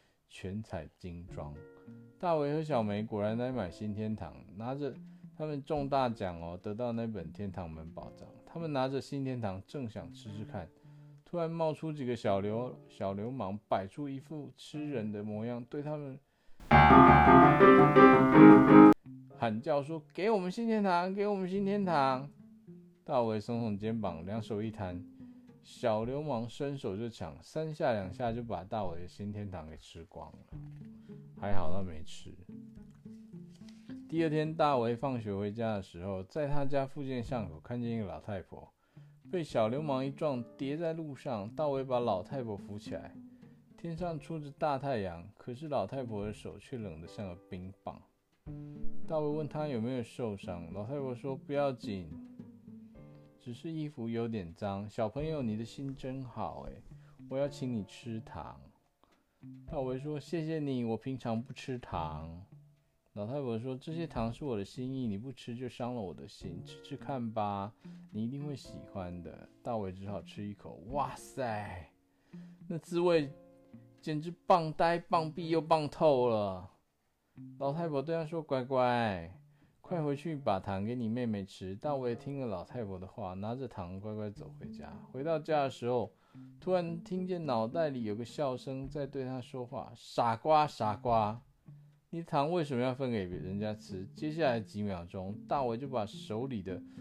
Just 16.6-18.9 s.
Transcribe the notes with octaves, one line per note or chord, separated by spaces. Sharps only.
D2
C3 F3
D2
C3 F3
D3
G3 C4 G4
D3
G3 C4 G4
C3
D#3 G#3 C4 D#4
C3
D#3 G#3 C4 D#4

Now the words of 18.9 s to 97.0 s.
喊叫说：“给我们新天堂，给我们新天堂！”大为耸耸肩膀，两手一摊，小流氓伸手就抢，三下两下就把大为的新天堂给吃光了。还好他没吃。第二天，大为放学回家的时候，在他家附近巷口看见一个老太婆被小流氓一撞，跌在路上。大为把老太婆扶起来。天上出着大太阳，可是老太婆的手却冷得像个冰棒。大卫问她有没有受伤，老太婆说不要紧，只是衣服有点脏。小朋友，你的心真好诶，我要请你吃糖。大卫说谢谢你，我平常不吃糖。老太婆说这些糖是我的心意，你不吃就伤了我的心，吃吃看吧，你一定会喜欢的。大卫只好吃一口，哇塞，那滋味。简直棒呆、棒毙又棒透了！老太婆对他说：“乖乖，快回去把糖给你妹妹吃。”大卫听了老太婆的话，拿着糖乖乖走回家。回到家的时候，突然听见脑袋里有个笑声在对他说话：“傻瓜，傻瓜，你糖为什么要分给别人家吃？”接下来几秒钟，大卫就把手里的